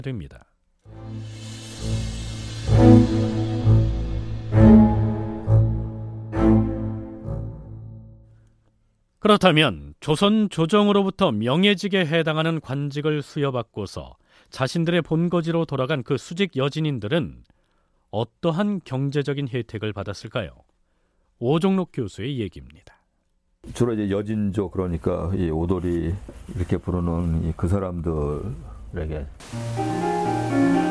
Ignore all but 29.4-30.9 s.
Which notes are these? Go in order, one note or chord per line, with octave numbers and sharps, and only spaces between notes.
A#2
D#4 G4
F3
F4 G#4
A#2 D#4 G4
C#4 F4
F3
D#4 G4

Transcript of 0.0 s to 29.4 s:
됩니다. 그렇다면 조선 조정으로부터 명예직에 해당하는 관직을 수여받고서 자신들의 본거지로 돌아간 그 수직 여진인들은 어떠한 경제적인 혜택을 받았을까요? 오종록 교수의 얘기입니다. 주로 이제 여진족 그러니까 이 오돌이 이렇게 부르는 그 사람들에게